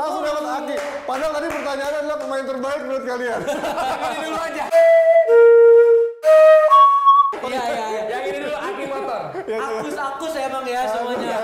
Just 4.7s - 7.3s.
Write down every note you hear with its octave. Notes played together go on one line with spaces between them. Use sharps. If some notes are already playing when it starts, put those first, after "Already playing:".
E5
A#4
D#5
C#6